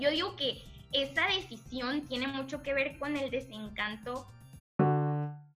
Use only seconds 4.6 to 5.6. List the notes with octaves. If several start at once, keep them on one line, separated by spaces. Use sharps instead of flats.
D3 F#4